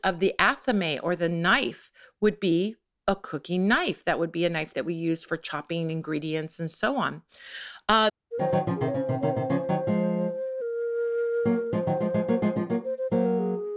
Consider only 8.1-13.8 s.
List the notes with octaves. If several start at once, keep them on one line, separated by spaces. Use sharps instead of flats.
A#4
D#3 F#3 C5
D#3 F#3
C#3 F3
C3 D#3 G#4
C#5
C#3 C5
C3 D#3
C3 D#3 C#5
C3 D#3 C5
C#3 F3
D#3 F#3
F3 G#3
A#4
F#3 A#3
F3 G#3 C5
D#3 F#3
F3 G#3
F3 G#3
F#3 A#3
F3 G#3
F3 G#3
F#3 A#3
C5
C5
F#3 A#3 C5
A#4
G#4